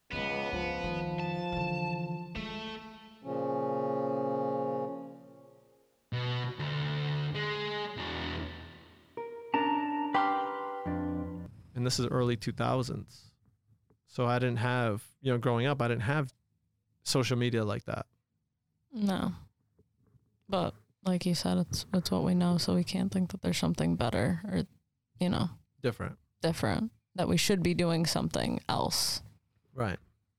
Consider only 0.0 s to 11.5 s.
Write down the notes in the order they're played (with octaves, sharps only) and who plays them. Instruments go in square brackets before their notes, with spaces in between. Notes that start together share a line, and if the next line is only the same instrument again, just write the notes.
[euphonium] C#2 [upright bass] F3 G#3 [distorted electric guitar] B3
[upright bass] C#2 G2 [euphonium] F3
[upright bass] F2 D#3
[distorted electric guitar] A5
[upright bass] D3 E3
[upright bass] G#3 [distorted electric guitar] A3
[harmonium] A#2 C#3 F3 C#4
[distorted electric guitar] B2
D2
G#3
E2 F#4
[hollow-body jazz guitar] A#4
[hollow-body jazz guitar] C#4 D4 A#4 [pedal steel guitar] A5 A#5
[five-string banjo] G4 [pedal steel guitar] B4 C6 F6
[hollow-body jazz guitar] F2 D4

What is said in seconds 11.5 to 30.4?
and this is early 2000s. So I didn't have, you know, growing up, I didn't have social media like that. No. But like you said, it's it's what we know, so we can't think that there's something better or, you know, Different. different. That we should be doing something else. Right.